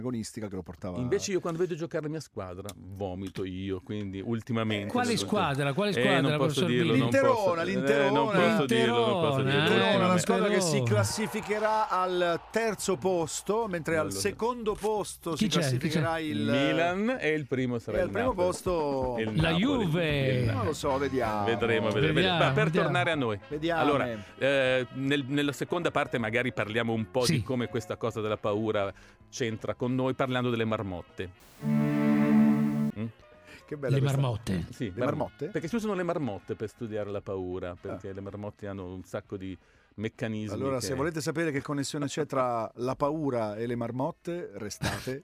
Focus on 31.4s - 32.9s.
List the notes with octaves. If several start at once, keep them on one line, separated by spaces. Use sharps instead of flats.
D3 A3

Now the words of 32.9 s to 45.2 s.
mm? Che bella Le questa- marmotte. Sì, Le marmotte? Perché si usano le marmotte per studiare la paura, perché le marmotte hanno un sacco di meccanismi. Allora, che- se volete sapere che connessione c'è tra la paura e le marmotte, restate